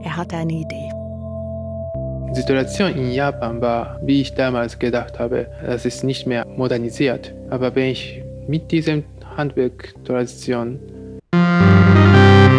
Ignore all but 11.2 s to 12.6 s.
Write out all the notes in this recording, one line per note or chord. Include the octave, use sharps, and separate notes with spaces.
F3
G2
G2
D#4
F4
C3 G4